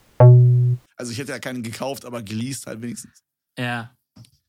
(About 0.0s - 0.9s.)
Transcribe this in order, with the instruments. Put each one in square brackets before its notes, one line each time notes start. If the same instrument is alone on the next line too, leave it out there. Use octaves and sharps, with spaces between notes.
[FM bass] B2